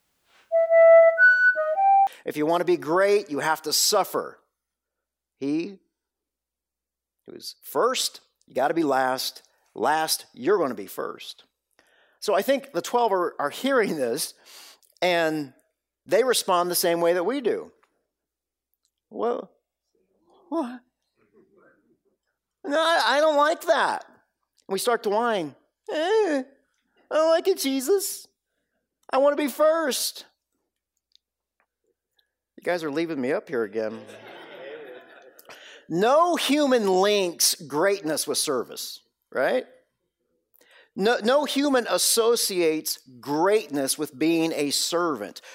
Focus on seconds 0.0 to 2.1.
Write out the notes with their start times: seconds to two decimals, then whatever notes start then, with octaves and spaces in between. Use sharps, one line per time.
0.53 E5
0.70 E5
1.18 F#6
1.56 D#5
1.75 G5